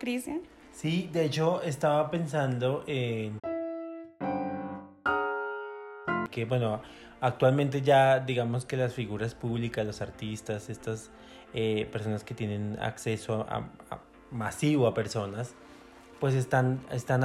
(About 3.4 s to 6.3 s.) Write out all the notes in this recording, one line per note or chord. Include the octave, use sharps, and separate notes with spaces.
E4 E5
G1 F#2 C5 F#5 G5
G#4 C#5 F#5 A#5 D#6 F6
F1 A3 F4 C6 F6 B6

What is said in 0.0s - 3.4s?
Cristian? Sí, de hecho estaba pensando en